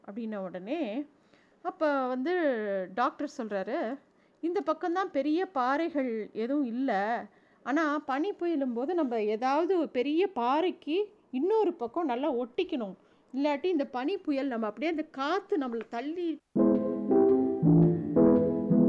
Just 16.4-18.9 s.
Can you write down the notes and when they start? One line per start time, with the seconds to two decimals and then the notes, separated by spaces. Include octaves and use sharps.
16.56 G#3 B3 E4 G#4 C5
17.09 C4 E4 G4
17.62 E3 A3 D4 F4
18.16 G#3 B3 E4 G#4 B4
18.70 F3 G#3 B3 E4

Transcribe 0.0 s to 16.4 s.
அப்படின்ன உடனே அப்போ வந்து டாக்டர் சொல்கிறாரு இந்த பக்கம்தான் பெரிய பாறைகள் எதுவும் இல்லை. ஆனால் பனி புயலும் போது நம்ம ஏதாவது பெரிய பாறைக்கு இன்னொரு பக்கம் நல்லா ஒட்டிக்கணும். இல்லாட்டி இந்த பனி புயல் நம்ம அப்படியே அந்த காற்று நம்மளை தள்ளி